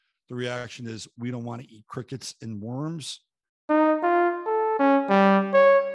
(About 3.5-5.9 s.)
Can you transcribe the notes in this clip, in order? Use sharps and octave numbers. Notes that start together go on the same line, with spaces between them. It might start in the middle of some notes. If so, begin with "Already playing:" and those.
D#4
F4
A4
C#4
G3
C#5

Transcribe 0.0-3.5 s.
The reaction is we don't want to eat crickets and worms.